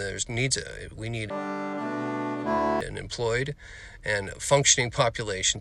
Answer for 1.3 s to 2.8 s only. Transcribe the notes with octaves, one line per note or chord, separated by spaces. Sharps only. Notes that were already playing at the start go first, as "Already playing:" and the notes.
Already playing: D3 G3 D4
B2 A3 D4
D2 D3 A3 E4